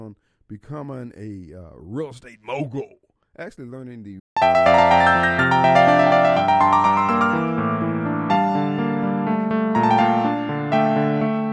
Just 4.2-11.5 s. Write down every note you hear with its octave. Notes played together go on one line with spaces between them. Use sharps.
A5
F2 E5 G5
E5
F2 D5 F5
A#5
F5 A5
F2 G5 A#5
A6
E6 G6
F3
G6 A#6
C3 F6 A6
G5 A#5
F3 E5 G5
D5 F5
D4 D5
E5
G5
D4 D5 F5
E5
G2 E5 G5
G5 A#5
G2 A5 C6
A#5 D6
G2 A#5 D6
C6 E6
A#3 C6 E6
D6 F6
E3
A2
E3
D4
G3 F5 A5
D3
A#3
G3
A3
A3
A#2 A#5
A5
G5
A#2 F5 A5
D4
D3
A3 E5 G5
D3
A3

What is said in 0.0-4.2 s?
on becoming a uh, real estate mogul. Actually, learning the